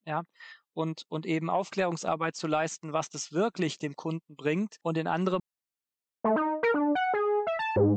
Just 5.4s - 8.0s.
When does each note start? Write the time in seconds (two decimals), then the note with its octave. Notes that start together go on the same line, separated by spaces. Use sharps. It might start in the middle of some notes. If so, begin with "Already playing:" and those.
6.24 A3
6.36 D#4
6.63 A#4
6.74 D4
6.95 F#5
7.14 G#4
7.47 E5
7.59 A5
7.76 G#2